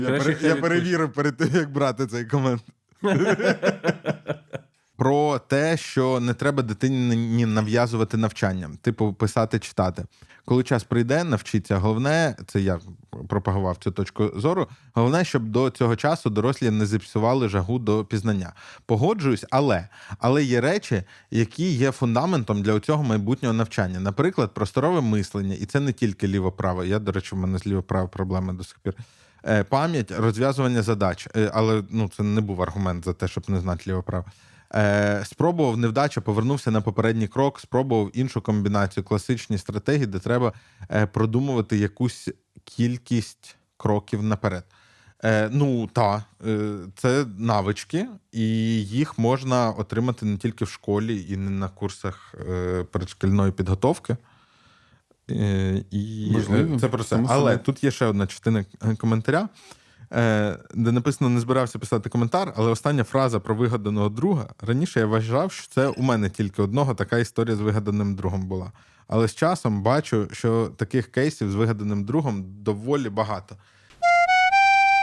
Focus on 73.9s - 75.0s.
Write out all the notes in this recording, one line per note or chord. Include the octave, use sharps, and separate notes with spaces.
F5
F#5
G5